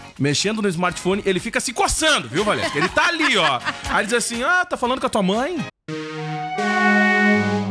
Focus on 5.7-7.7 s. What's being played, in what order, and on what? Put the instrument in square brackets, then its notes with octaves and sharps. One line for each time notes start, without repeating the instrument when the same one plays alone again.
[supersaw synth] D#3
[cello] F#5
[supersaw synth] G#3 [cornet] F#4
[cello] G#2 G3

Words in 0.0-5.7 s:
Mexendo no smartphone, ele fica se coçando, viu, Valesca? Ele tá ali, ó. Aí ele diz assim: ah, tá falando com a tua mãe?